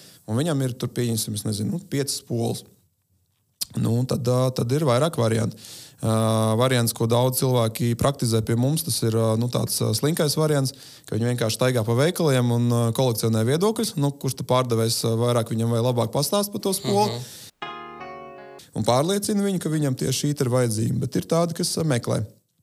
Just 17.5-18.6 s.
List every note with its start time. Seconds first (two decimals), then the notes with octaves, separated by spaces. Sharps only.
17.62 D#2 F4 G#4
18.00 C#3 F#4
18.38 G#3